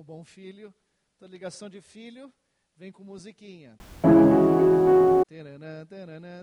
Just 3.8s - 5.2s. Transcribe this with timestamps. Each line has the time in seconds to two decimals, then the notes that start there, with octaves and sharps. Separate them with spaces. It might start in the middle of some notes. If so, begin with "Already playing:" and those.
4.04 C#3 E3 G#3 E4
4.31 F#4
4.59 F#4
4.87 F#4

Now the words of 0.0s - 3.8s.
bom filho, toda ligação de filho vem com musiquinha.